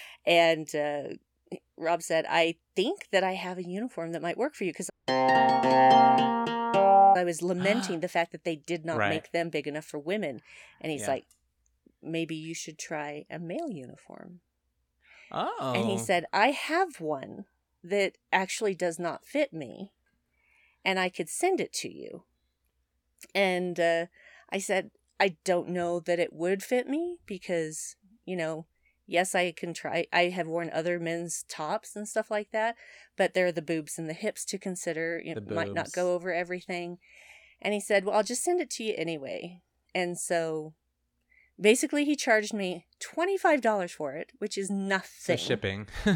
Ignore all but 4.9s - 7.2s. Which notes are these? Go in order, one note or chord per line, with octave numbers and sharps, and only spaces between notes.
C3 C6
A#5
A#3
C#6
C3
C#6
A#3 C6
A#3
A#3
G3